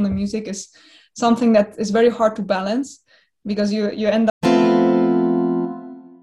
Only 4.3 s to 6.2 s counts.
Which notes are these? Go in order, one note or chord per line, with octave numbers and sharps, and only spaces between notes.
F3 A3 B3 C4 F4